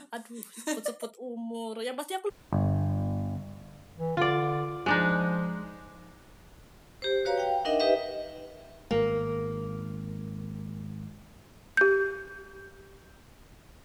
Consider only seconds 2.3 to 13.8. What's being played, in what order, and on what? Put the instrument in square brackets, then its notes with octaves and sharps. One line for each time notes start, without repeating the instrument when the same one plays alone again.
[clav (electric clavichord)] G1
[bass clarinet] E3
[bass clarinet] D3 [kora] F4 D5
[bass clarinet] F3 [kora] G#3 D4 D#4
[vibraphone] G4 C5
F#4 B4 C#5 F5 A#5
F5 G5
D4 D#4 A#4 D#5 E5 F#5
D#4 G4 B4 D#5 E5
[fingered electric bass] G#1 [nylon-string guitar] A#3
[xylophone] G4 G6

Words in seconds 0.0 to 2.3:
aduh, sebut-sebut umur. Yang pasti aku